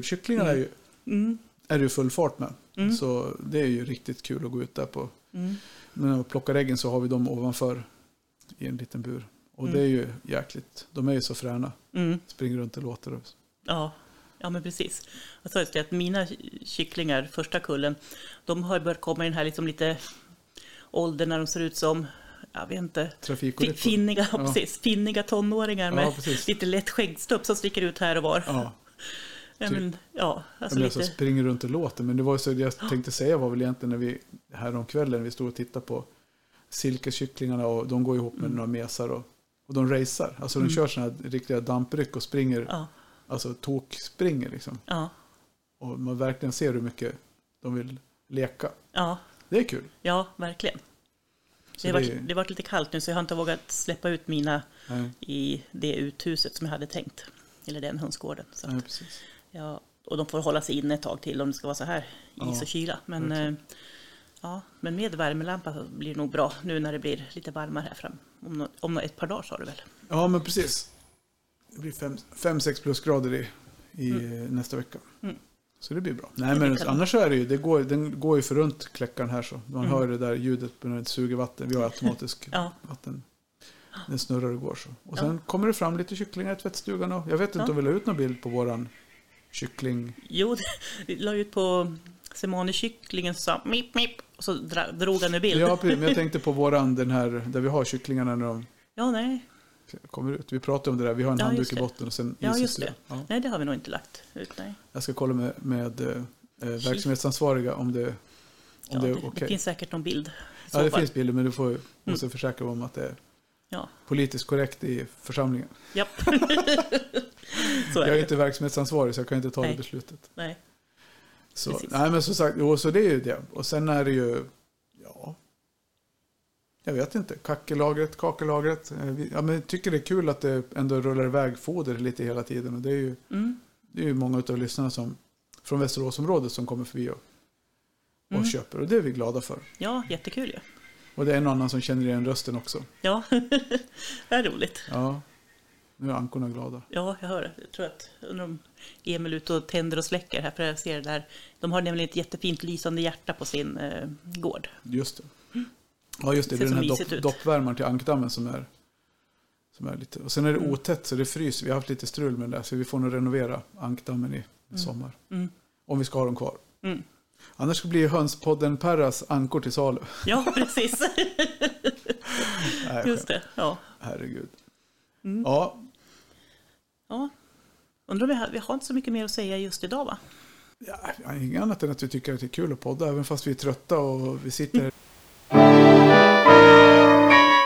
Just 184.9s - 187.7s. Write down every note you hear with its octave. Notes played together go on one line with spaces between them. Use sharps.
A2 D3 E4 G4 E5
G#3 B4 D5 G5
A1 D4 A#4 D#5 B5
C#5 B5 A#6 C#7 D7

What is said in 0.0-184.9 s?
Kycklingarna är ju, Mm. är ju full fart med. Så det är ju riktigt kul att gå ut där på. Mm. När man plockar äggen så har vi dem ovanför i en liten bur. Och det är ju jäkligt. De är ju så fräna. Mm. Springer runt och låter. Och... Ja, ja men precis. Jag sa just det att mina kycklingar, första kullen, de har börjat komma i den här liksom lite åldern när de ser ut som, jag vet inte, finniga, ja. Ja. precis, finniga tonåringar Ja, med precis. lite lätt skäggstubb som sticker ut här och var. Ja, Ja, typ. men, ja alltså så lite, springer runt och låter. Men det var så det jag tänkte säga var väl egentligen när vi häromkvällen vi stod och tittade på silkeskycklingarna och de går ihop med Mm. några mesar och, och de racear. Alltså de kör sådana här riktiga dampryck och springer, ja, alltså tok springer liksom. ja, Och man verkligen ser hur mycket de vill leka. ja, Det är kul. ja, verkligen. Så Det har, det- varit, det har varit lite kallt nu så jag har inte vågat släppa ut mina Nej, i det uthuset som jag hade tänkt. Eller den hönsgården. Så att, precis. Ja, och de får hålla sig inne ett tag till om det ska vara så här is Ja, och kyla. Men verkligen. eh, Ja, men med värmelampa så blir det nog bra nu när det blir lite varmare här fram. Om, om ett par dagar sa du väl? Ja, men precis. Det blir 5-6 plusgrader i, i nästa vecka. Mm. Så det blir bra. Nej, men annars så är det ju, det går, den går ju för runt kläckaren här så. Man Mm. hör det där ljudet när den suger vatten. Vi har automatisk Ja. vatten. Den snurrar och går så. Och Ja. sen kommer det fram lite kycklingar i tvättstugan. Och jag vet inte Ja. om vi la ut någon bild på våran kyckling. Jo, vi la ut på Semani kycklingen som sa mip mip och så drog han ur bild. Ja. Men jag tänkte på våran, den här, där vi har kycklingarna när de ja nej. Kommer ut. Vi pratade om det där. Vi har en Ja, handduk i det. botten och sen Ja, just det. Ja. Nej, det har vi nog inte lagt ut. Nej. Jag ska kolla med, med eh, eh, verksamhetsansvariga om det, om Ja, det det, är det okej. finns säkert någon bild. Ja, det fall. finns bilder men du får, måste försäkra om att det är Ja, politiskt korrekt i församlingen. japp. så är Jag är det. inte verksamhetsansvarig så jag kan inte ta det Nej. beslutet. Nej. Så, Precis. nej men som sagt, jo, så det är ju det. Och sen är det ju, ja, jag vet inte, kackelagret, kakellagret. Eh, Ja, men jag tycker det är kul att det ändå rullar iväg foder lite hela tiden. Och det är ju, Mm. det är ju många av lyssnarna som, från Västeråsområdet som kommer förbi och, och Mm. köper. Och det är vi glada för. Ja, jättekul ju. Och det är en annan som känner igen rösten också. Ja, det är roligt. Ja, nu är ankorna glada. Ja, jag hör det. Jag tror att undrar om Emil är ute och tänder och släcker här, för jag ser det där. De har nämligen ett jättefint lysande hjärta på sin eh, gård. Just det. Ja, just det. Det är den här dopp, doppvärmaren till ankdammen som är, som är lite... Och sen är det otätt så det fryser. Vi har haft lite strul med det där. Så vi får nog renovera ankdammen i sommar. Mm. Om vi ska ha dem kvar. Mm. Annars blir Hönspodden Perras ankor till salu. Ja, precis. Nej, Just det. Ja. Herregud. Mm. Ja, ja. Undrar om vi har, vi har inte så mycket mer att säga just idag, va? Ja, inget annat än att vi tycker att det är kul att podda. Även fast vi är trötta och vi sitter...